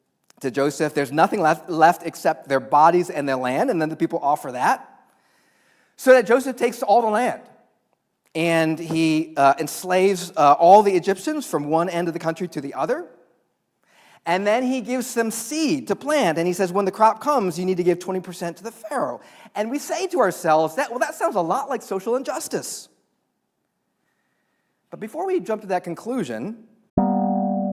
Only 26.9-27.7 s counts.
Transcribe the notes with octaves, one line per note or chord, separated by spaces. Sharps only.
G3 A#3 B3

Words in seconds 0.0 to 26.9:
to Joseph, there's nothing left, left except their bodies and their land, and then the people offer that. So that Joseph takes all the land and he uh, enslaves uh, all the Egyptians from one end of the country to the other. And then he gives them seed to plant. And he says, when the crop comes, you need to give 20% to the Pharaoh. And we say to ourselves, that, well, that sounds a lot like social injustice. But before we jump to that conclusion,